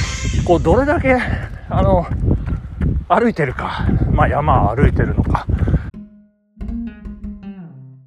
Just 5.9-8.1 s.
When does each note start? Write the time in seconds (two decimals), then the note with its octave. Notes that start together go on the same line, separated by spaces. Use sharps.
5.94 G#3
6.61 G#3
6.68 A#3
6.87 G#3
7.05 G#3
7.24 G#3
7.43 G3
7.68 C3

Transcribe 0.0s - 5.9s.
こうどれだけ、あの、歩いてるか、まあ山を歩いてるのか、